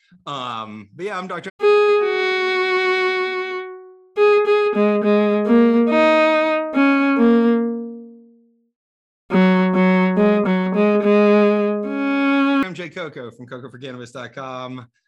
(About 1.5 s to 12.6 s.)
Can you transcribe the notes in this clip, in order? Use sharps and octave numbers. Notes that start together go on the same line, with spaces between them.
G#4
F#4
G#4
G#4
G#3
G#3
A#3
D#4
C#4
A#3
F#3
F#3
G#3
F#3
G#3
G#3
C#4